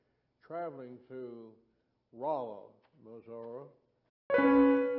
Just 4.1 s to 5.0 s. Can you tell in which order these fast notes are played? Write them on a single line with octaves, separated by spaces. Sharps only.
C#5 B4 C#4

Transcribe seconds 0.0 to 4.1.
traveling to Rolla, Missouri,